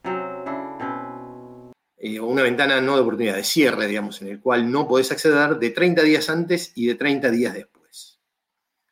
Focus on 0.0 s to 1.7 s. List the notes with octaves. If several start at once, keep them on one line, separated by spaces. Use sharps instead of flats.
C3 F#3 C4 C#4
C#3 D4 E4 A4
B2 C4 C#4 B4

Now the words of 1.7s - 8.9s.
eh, una ventana no de oportunidad, de cierre, digamos, en el cual no podés acceder de 30 días antes y de 30 días después.